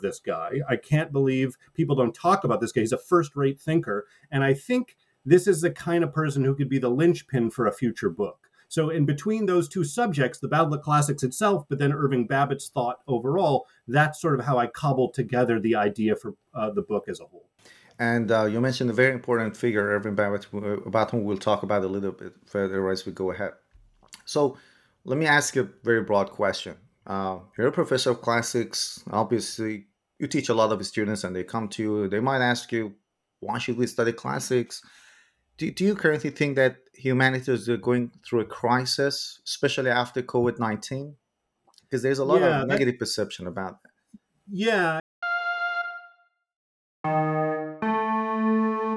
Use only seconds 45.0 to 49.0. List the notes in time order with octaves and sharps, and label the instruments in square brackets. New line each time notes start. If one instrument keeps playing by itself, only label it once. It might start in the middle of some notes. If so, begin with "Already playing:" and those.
[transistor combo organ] F5
[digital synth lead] D#3
A3